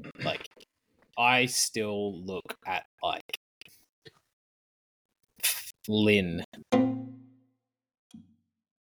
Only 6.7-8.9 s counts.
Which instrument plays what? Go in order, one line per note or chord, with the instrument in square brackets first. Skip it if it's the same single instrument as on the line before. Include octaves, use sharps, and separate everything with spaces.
[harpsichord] A#2 C4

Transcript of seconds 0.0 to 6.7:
Like I still look at like Lynn